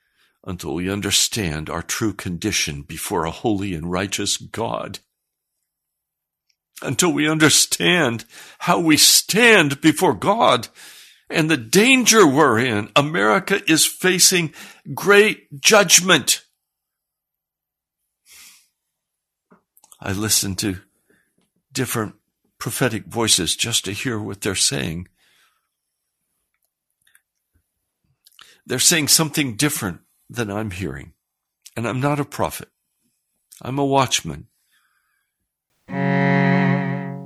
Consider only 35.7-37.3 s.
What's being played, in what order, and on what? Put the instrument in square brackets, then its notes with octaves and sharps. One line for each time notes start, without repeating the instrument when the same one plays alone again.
[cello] C#3 F#3